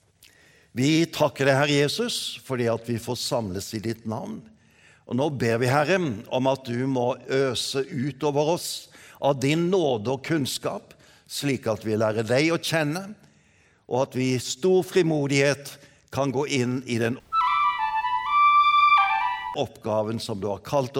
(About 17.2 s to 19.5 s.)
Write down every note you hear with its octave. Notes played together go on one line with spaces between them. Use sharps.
E6
B5
D6
B5
A5
A5
B5
B5
D6
G5
A5
B5